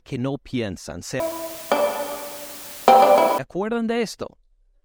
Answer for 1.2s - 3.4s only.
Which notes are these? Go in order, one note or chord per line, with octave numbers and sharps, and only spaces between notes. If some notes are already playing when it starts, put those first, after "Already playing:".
Already playing: E4
D4
C4
D4
E4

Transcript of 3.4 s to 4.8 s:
acuerdan de esto?